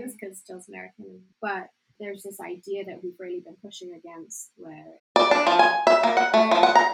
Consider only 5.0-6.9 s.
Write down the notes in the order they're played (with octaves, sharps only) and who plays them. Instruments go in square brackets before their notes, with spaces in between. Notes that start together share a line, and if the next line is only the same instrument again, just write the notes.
[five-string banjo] D5
D4
F3
G#5
E5
A#3
F#5
A3
F3
F#5
A#5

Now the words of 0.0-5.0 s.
this because Jill's American, but there's this idea that we've really been pushing against where